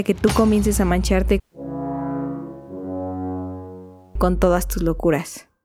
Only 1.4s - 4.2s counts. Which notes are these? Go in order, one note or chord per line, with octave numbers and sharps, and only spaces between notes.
C#2 C#3 E3
F#2